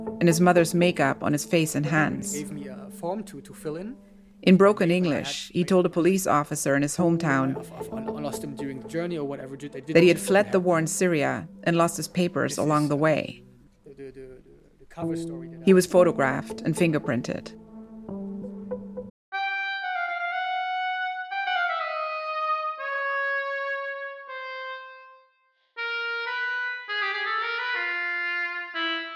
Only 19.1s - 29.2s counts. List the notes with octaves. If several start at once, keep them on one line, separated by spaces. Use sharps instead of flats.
G5
F#5
F5
F5
F5
F#5
G5
F#5
F5
E5
D#5
C#5
C5
A#4
B4
G#4
G4
G#4
A4
A#4
B4
F4
E4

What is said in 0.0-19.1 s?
and his mother's makeup on his face and hands. Gave me a form to, to fill in. In broken English, he told a police officer in his hometown that he had fled the war in Syria and lost his papers along the way. He was photographed and fingerprinted.